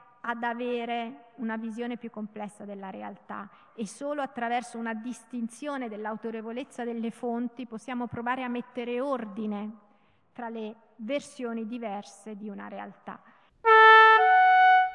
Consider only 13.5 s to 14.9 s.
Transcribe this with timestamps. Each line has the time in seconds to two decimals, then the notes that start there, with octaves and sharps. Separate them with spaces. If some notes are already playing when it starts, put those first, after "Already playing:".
13.67 A4
14.19 F#5